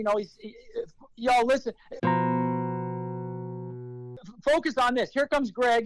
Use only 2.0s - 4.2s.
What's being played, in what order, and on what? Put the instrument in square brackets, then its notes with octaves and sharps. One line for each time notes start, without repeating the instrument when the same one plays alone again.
[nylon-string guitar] B2 [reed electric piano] F3 C5 A#5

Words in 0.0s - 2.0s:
You know, he's he, y'all listen,